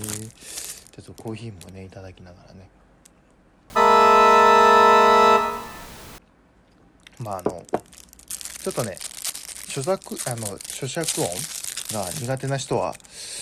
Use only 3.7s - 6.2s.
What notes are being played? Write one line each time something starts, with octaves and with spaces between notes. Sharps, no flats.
G#3 A#3 E5 A5 B5 D#6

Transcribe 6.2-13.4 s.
まあ、あの、ちょっとね、咀嚼、あの、咀嚼音が苦手な人は、